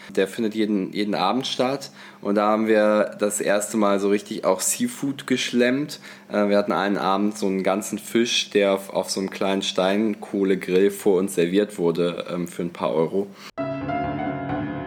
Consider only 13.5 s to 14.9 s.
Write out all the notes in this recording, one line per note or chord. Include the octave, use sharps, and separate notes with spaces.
C#3 E5
D2
F5
D2
F#5
C#3
D2 F#5